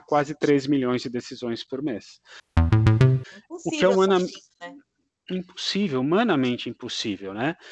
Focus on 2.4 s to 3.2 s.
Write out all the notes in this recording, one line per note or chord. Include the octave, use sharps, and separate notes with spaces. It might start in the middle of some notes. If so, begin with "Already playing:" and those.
E2
A2
A2
C3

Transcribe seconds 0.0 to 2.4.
quase 3 milhões de decisões por mês.